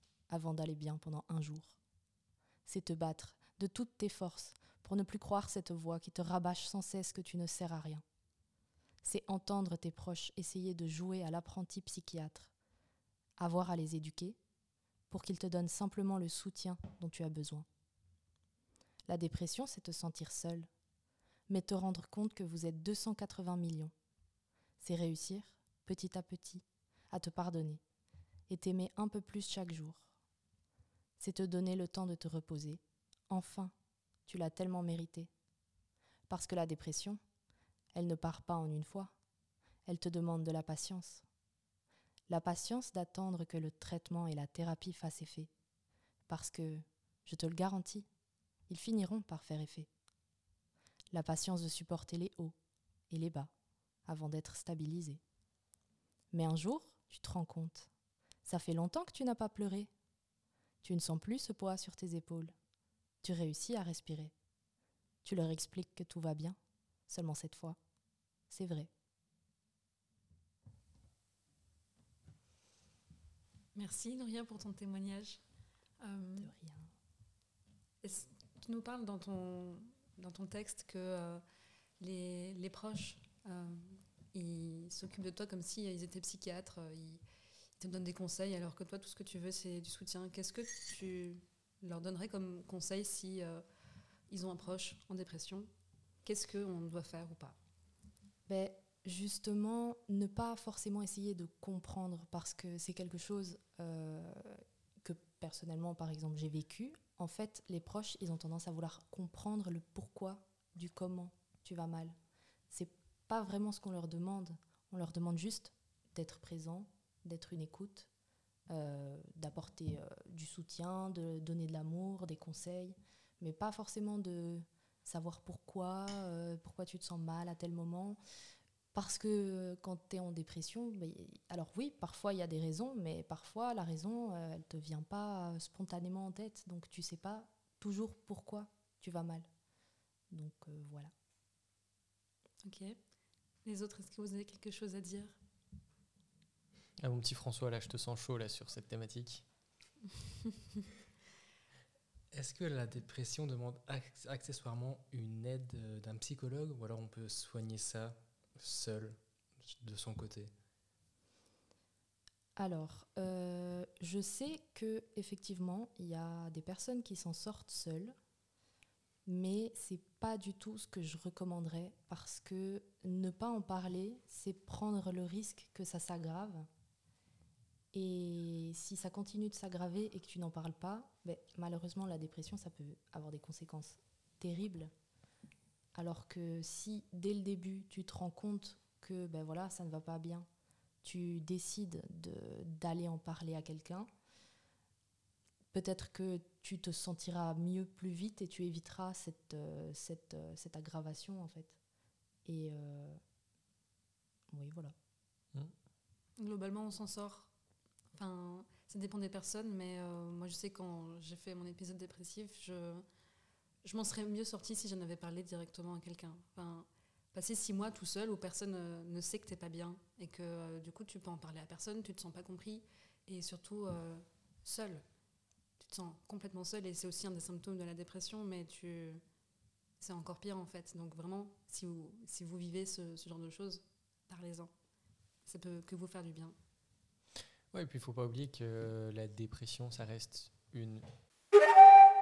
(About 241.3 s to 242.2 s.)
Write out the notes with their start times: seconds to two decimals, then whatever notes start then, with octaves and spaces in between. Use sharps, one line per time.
241.53 G#4
241.60 D#5
241.67 A#5
241.74 G5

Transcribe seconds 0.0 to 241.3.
avant d'aller bien pendant un jour. C'est te battre de toutes tes forces pour ne plus croire cette voix qui te rabâche sans cesse que tu ne sers à rien. C'est entendre tes proches essayer de jouer à l'apprenti psychiatre, avoir à les éduquer pour qu'ils te donnent simplement le soutien dont tu as besoin. La dépression, c'est te sentir seul, mais te rendre compte que vous êtes 280 millions. C'est réussir, petit à petit, à te pardonner et t'aimer un peu plus chaque jour. C'est te donner le temps de te reposer. Enfin, tu l'as tellement mérité. Parce que la dépression, elle ne part pas en une fois. Elle te demande de la patience. La patience d'attendre que le traitement et la thérapie fassent effet. Parce que, je te le garantis, ils finiront par faire effet. La patience de supporter les hauts et les bas avant d'être stabilisé. Mais un jour, tu te rends compte. Ça fait longtemps que tu n'as pas pleuré. Tu ne sens plus ce poids sur tes épaules. Tu réussis à respirer. Tu leur expliques que tout va bien, seulement cette fois. C'est vrai. Merci Nouria pour ton témoignage. Euh, De rien. Tu nous parles dans ton, dans ton texte que euh, les, les, proches euh, ils s'occupent de toi comme s'ils ils étaient psychiatres, euh, ils, te donnent des conseils alors que toi, tout ce que tu veux, c'est du soutien. Qu'est-ce que tu leur donnerais comme conseil si euh, ils ont un proche en dépression? Qu'est-ce qu'on doit faire ou pas? Ben, Justement, ne pas forcément essayer de comprendre parce que c'est quelque chose euh, que personnellement, par exemple, j'ai vécu. En fait, les proches, ils ont tendance à vouloir comprendre le pourquoi du comment tu vas mal. C'est pas vraiment ce qu'on leur demande. On leur demande juste d'être présent, d'être une écoute, euh, d'apporter euh, du soutien, de donner de l'amour, des conseils, mais pas forcément de savoir pourquoi, euh, pourquoi tu te sens mal à tel moment. Parce que quand tu es en dépression, ben, alors oui, parfois il y a des raisons, mais parfois la raison, elle ne te vient pas spontanément en tête, donc tu sais pas toujours pourquoi tu vas mal. Donc voilà. Ok. Les autres, est-ce que vous avez quelque chose à dire? Ah, Mon petit François, là, je te sens chaud là, sur cette thématique. Est-ce que la dépression demande accessoirement une aide euh, d'un psychologue ou alors on peut soigner ça seul, de son côté? Alors, euh, je sais que effectivement, il y a des personnes qui s'en sortent seules, mais c'est pas du tout ce que je recommanderais parce que ne pas en parler, c'est prendre le risque que ça s'aggrave. Et si ça continue de s'aggraver et que tu n'en parles pas, ben, malheureusement, la dépression, ça peut avoir des conséquences terribles. Alors que si, dès le début, tu te rends compte que ben voilà, ça ne va pas bien, tu décides d'aller en parler à quelqu'un, peut-être que tu te sentiras mieux plus vite et tu éviteras cette, euh, cette, euh, cette aggravation, en fait. Et euh, oui, voilà. Mmh. Globalement, on s'en sort. Enfin, ça dépend des personnes, mais moi, je sais quand j'ai fait mon épisode dépressif, je, je m'en serais mieux sortie si j'en avais parlé directement à quelqu'un. Enfin, passer six mois tout seul où personne ne sait que t'es pas bien et que du coup, tu peux en parler à personne, tu te sens pas compris et surtout seul te sens complètement seul et c'est aussi un des symptômes de la dépression, mais tu c'est encore pire en fait. Donc vraiment, si vous, si vous vivez ce, genre de choses, parlez-en. Ça peut que vous faire du bien. Ouais, et puis il faut pas oublier que la dépression, ça reste une